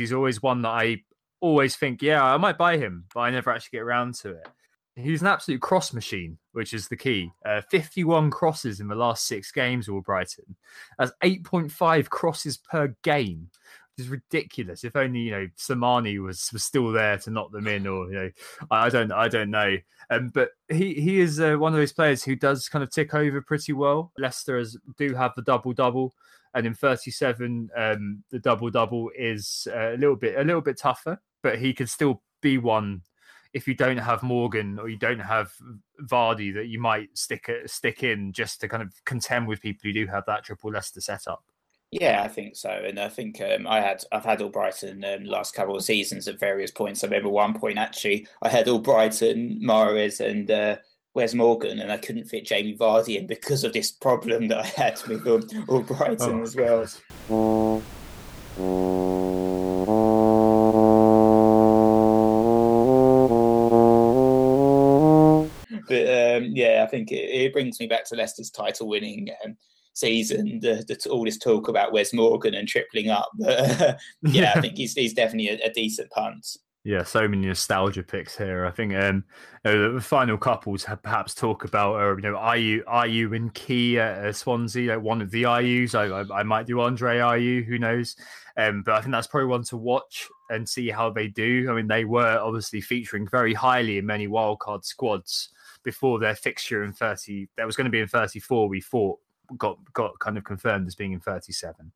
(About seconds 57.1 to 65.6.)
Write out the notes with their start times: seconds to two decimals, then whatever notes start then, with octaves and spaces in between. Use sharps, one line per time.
57.30 A2
58.58 F#2
59.87 A2
60.73 A2
62.43 A#2
62.85 C3
63.28 A#2
63.71 A#2
64.13 C3
64.56 C#3
64.99 D#3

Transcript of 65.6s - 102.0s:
But um, yeah, I think it, it, brings me back to Leicester's title winning um, season, the, the, all this talk about Wes Morgan and tripling up. But yeah, I think he's he's definitely a, a, decent punt. Yeah, so many nostalgia picks here. I think um, the final couples perhaps talk about, uh, you know, Ayew, Ayew and Ki at uh, Swansea, like one of the Ayews. I, I, I, might do Andre Ayew, who knows? Um, but I think that's probably one to watch and see how they do. I mean, they were obviously featuring very highly in many wildcard squads before their fixture in 30. That was going to be in 34, we thought got got kind of confirmed as being in 37.